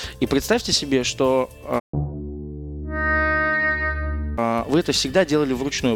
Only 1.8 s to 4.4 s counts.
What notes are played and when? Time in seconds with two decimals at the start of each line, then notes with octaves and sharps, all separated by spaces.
1.93 D2
2.82 D#4